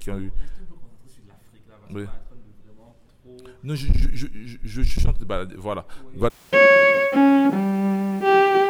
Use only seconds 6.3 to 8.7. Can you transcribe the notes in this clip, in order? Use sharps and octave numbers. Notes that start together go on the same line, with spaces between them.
C#5
C#4
G3
G4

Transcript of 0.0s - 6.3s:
qui ont eu. Oui. Non, je, je, je, je chante, bah, voilà.